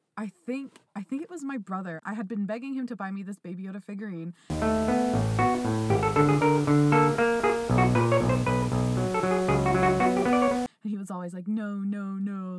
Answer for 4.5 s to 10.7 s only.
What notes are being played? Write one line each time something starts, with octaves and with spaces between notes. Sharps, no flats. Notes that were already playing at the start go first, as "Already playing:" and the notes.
Already playing: D#2
A3
B3
A1
B3 F#4
A2
G#1 G4
A4
D3 A4
G#4
D3 A#4
D3
A#3 A4
A#3
A#3 G#4
B1
F#4
A#2 B4
C#5
B1
C5
B1 B4
B1
F#3
A4
F#3
G#4
C#2 G#4
F#4
F#3
F#4
B3 F#4
G4
B3
D5
C#5
B3